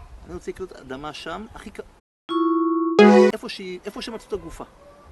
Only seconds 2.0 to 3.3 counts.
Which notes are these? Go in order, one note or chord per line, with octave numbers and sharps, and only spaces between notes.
E4 F4 C#6
G#3 F#4 G#4 B4 F#5